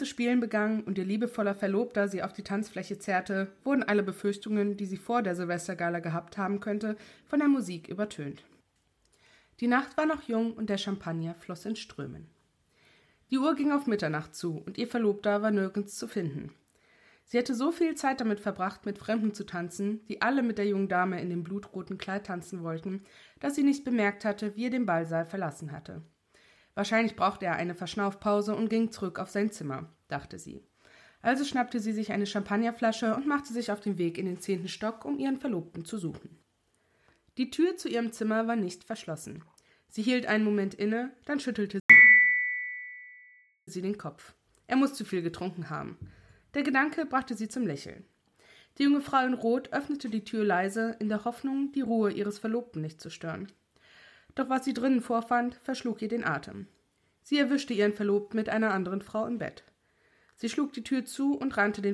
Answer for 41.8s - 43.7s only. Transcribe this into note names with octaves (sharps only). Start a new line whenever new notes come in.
B6 C#7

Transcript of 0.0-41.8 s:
zu spielen begann und ihr liebevoller Verlobter sie auf die Tanzfläche zerrte, wurden alle Befürchtungen, die sie vor der Silvestergala gehabt haben könnte, von der Musik übertönt. Die Nacht war noch jung und der Champagner floss in Strömen. Die Uhr ging auf Mitternacht zu und ihr Verlobter war nirgends zu finden. Sie hatte so viel Zeit damit verbracht, mit Fremden zu tanzen, die alle mit der jungen Dame in dem blutroten Kleid tanzen wollten, dass sie nicht bemerkt hatte, wie er den Ballsaal verlassen hatte. Wahrscheinlich brauchte er eine Verschnaufpause und ging zurück auf sein Zimmer, dachte sie. Also schnappte sie sich eine Champagnerflasche und machte sich auf den Weg in den zehnten Stock, um ihren Verlobten zu suchen. Die Tür zu ihrem Zimmer war nicht verschlossen. Sie hielt einen Moment inne, dann schüttelte